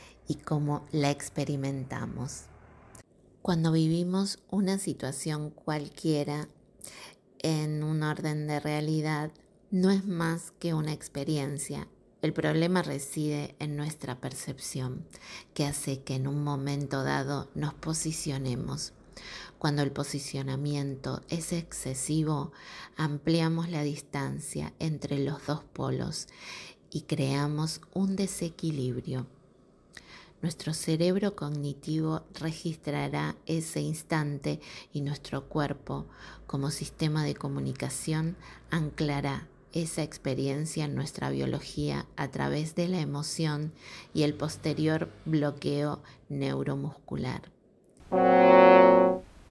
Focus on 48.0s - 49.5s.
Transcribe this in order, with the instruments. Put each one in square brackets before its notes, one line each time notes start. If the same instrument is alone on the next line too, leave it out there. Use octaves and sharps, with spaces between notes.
[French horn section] A#2 F#3 C4